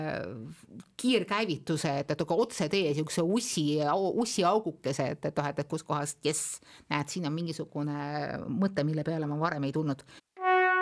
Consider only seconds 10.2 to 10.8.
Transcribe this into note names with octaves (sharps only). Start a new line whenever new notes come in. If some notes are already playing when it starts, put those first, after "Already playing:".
F#4